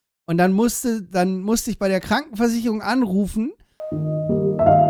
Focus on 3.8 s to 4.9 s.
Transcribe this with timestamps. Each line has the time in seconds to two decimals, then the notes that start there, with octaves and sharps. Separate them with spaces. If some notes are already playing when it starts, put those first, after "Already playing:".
Already playing: D#5
3.92 D#3
4.29 G3 A#3
4.59 E5
4.66 D#3 D#5 F5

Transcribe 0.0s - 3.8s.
Und dann musste, dann musste ich bei der Krankenversicherung anrufen,